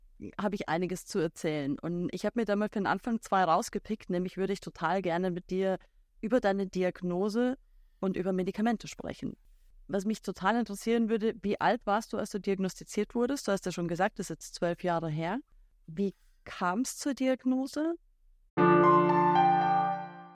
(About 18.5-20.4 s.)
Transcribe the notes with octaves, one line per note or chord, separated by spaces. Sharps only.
D3 F3 D4
C6
A5
G5
G5